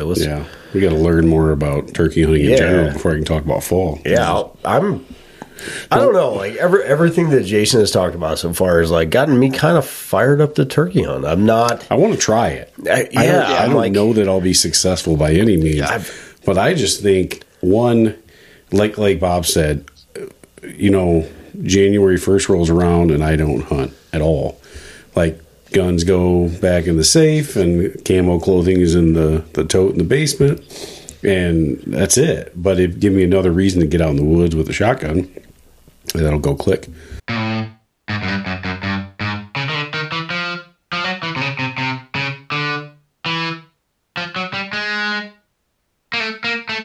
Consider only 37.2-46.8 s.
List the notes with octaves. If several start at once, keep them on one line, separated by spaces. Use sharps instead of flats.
A#2
A2
G#2
F#2
G2
F#2
F#2
G2
G#2
C#3
D#3
D3
D#3
E3
F3
F3
F#3
E3
C3
C#3
C3
C3
C#3
D3
E3
F3
F#3
G3
G#3
A#3
A3
A#3
A3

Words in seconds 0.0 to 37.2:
Let's, Yeah, we got to learn more about turkey hunting in general before I can talk about fall. Yeah, I'll- I'm. I don't know. Like every, everything that Jason has talked about so far has like gotten me kind of fired up to turkey hunt. I'm not. I want to try it. I, I don't, yeah, I don't like, know that I'll be successful by any means, I've- but I just think one, like like Bob said, you know, January first rolls around and I don't hunt at all. Like guns go back in the safe and camo clothing is in the the tote in the basement, and that's it. But it give me another reason to get out in the woods with a shotgun, and that'll go click,